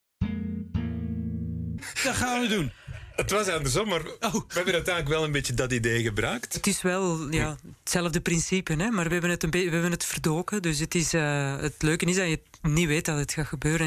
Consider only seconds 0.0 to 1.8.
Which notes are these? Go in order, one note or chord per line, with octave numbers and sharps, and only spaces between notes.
F2 G#3 A#3
E2 A2 A3 A#3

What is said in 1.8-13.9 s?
Dat gaan we doen. Het was andersom, maar we hebben uiteindelijk wel een beetje dat idee gebruikt. Het is wel ja, hetzelfde principe, hè? maar we hebben het, een we hebben het verdoken. Dus het, is, eh, het leuke is dat je niet weet dat het gaat gebeuren.